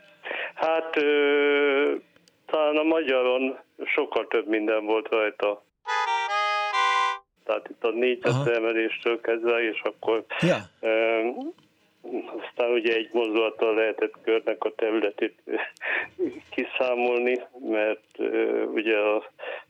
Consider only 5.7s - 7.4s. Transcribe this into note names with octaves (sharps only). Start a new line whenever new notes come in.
G#4 A4 B4
G4 A#4
G#4 D#5
G4 B4 C6